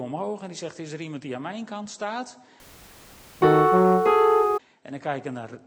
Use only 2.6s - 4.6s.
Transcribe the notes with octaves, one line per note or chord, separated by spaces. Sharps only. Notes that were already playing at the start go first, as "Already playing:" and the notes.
D#3 F#4 A4
F#3
G#4 A4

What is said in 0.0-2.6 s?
omhoog en die zegt, is er iemand die aan mijn kant staat?